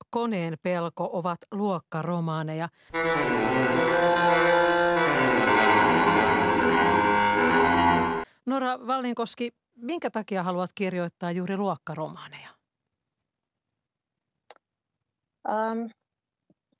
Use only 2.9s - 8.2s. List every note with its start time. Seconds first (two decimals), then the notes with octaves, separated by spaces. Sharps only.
2.94 E3
3.04 E3
3.15 D3
3.24 B2
3.35 A2
3.48 C3
3.62 B2
3.70 F3
3.75 E3
3.88 F3
4.02 F3
4.15 F3
4.29 E3
4.42 F3
4.96 E3
5.06 D3
5.15 C3
5.26 B2
5.36 A2
5.46 G#2
5.56 A2
5.66 G#2
5.76 F2
5.86 E2
5.95 F2
6.06 G#2
6.16 A2
6.26 F2
6.37 G#2
6.47 G#2
6.57 E2
6.70 F2
6.83 G#2
7.37 E2
7.51 F2
7.63 F2
7.77 F2
7.90 E2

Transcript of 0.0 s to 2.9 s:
Koneen pelko ovat luokkaromaaneja.